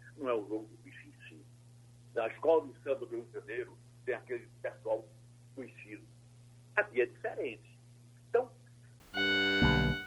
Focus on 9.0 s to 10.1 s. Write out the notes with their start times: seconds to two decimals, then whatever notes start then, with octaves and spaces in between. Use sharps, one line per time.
9.15 G2 F#5
9.62 B1 D3 A#3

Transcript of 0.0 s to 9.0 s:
Não é o jogo do bicho em si. Na escola do Santo do Rio de Janeiro, tem aquele pessoal conhecido. Aqui é diferente. Então,